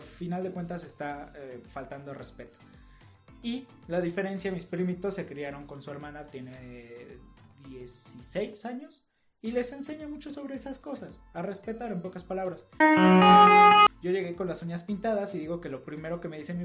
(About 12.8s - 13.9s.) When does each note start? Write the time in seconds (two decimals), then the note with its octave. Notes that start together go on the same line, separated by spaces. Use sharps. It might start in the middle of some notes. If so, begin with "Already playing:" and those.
Already playing: D#4
12.97 F#3
13.22 G#4
13.47 G#4
13.71 G#4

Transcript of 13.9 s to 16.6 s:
Yo llegué con las uñas pintadas y digo que lo primero que me dice mi